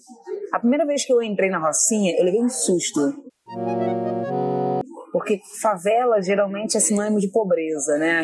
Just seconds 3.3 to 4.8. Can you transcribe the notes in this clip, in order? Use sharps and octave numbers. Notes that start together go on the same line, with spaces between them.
A#2 F#3 A#3 A#5
G#5
E5
F#5
D#5
C#3 F#3 B3 C#5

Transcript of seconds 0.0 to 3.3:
A primeira vez que eu entrei na Rocinha, eu levei um susto.